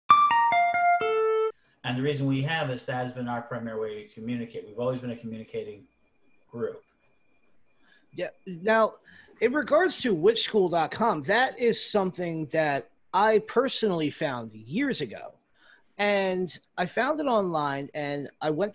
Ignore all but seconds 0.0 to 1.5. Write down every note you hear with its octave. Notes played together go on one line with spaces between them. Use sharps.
D6
A#5
F5
F5
A4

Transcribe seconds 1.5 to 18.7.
and the reason we have is that has been our primary way to communicate. We've always been a communicating group. Yeah. Now, in regards to witchschool.com, that is something that I personally found years ago. And I found it online and I went